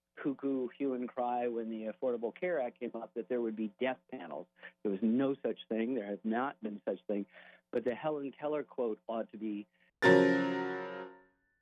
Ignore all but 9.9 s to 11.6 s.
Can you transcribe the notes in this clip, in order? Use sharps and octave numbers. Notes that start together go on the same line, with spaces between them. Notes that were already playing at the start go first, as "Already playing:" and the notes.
C#3 F3 F#3 A#4 A6